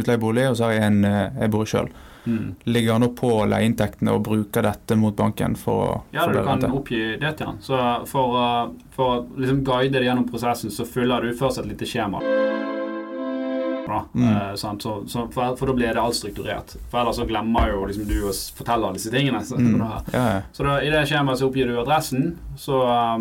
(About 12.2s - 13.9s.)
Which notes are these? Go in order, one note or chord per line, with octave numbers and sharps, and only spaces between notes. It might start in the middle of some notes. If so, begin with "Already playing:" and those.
Already playing: A3 C#4 E4 C5
C4 E4 C5